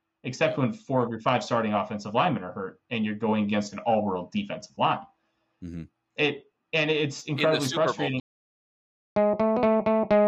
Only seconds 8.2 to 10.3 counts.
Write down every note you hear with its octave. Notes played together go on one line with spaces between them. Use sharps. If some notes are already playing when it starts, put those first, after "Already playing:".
G#3
A3
B3
A3
A3
G#3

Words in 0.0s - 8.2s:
except when four of your five starting offensive linemen are hurt and you're going against an all-world defensive line. Mhm. It and it's In the incredibly Super Bowl, frustrating.